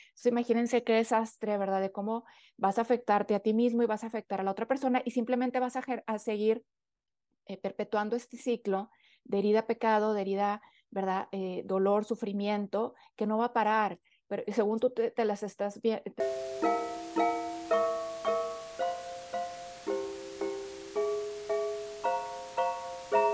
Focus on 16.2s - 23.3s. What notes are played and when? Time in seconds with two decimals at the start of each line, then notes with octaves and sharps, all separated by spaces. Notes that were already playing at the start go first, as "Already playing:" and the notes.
Already playing: G4 C5 E5 G5
16.62 E4 A#4 F5 G#5
17.16 E4 A#4 F5 G#5
17.71 A#4 E5 G5 C#6
18.25 A#4 E5 G5 C#6
18.79 C5 F5 C6
19.33 C5 F5 C6
19.87 E4 G4 C5 G5
20.41 E4 G4 C5 G5
20.96 G#4 E5 G#5
21.49 G#4 E5 G#5
22.04 C5 F5 A#5 C#6
22.57 C5 F5 A#5 C#6
23.12 G#4 C5 E5 A#5